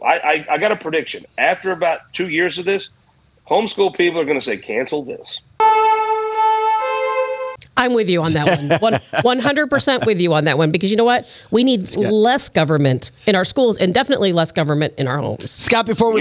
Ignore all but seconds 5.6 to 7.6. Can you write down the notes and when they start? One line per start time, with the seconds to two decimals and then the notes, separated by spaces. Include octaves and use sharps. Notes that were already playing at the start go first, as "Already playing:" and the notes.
Already playing: A4
6.33 A4
6.81 C5